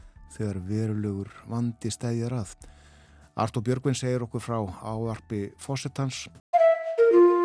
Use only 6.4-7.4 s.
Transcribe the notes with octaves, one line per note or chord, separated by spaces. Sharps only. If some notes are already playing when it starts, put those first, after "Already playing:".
F5
E5
A#4
F4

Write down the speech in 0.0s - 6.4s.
þegar verulegur vandi stæðjar að. Artur Björgvin segir okkur frá áarpi fossettans